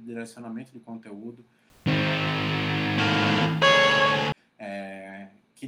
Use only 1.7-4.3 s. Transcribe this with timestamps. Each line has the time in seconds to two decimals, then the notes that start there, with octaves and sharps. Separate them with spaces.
1.87 D#3 C4
2.98 A2 A#3
3.62 D2 G#4 C#5